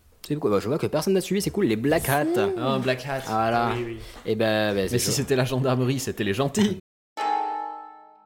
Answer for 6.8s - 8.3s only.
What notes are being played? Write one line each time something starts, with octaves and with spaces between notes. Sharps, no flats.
D#3 G#3 G#4 A4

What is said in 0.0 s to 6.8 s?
C'est quoi Bah, Je vois que personne n'a suivi, c'est cool, les Black Hat. Ah, un Black Hat. Voilà. Oui, oui. Et ben, ben, Mais si c'était la gendarmerie, c'était les gentils.